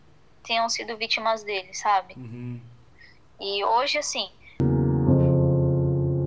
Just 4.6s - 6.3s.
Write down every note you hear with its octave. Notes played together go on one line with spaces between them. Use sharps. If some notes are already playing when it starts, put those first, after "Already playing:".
Already playing: E2 C#3 F#3 A#3
F2 C#3 F3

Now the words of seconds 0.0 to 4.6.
tenham sido vítimas dele, sabe? Uhum. E hoje, assim,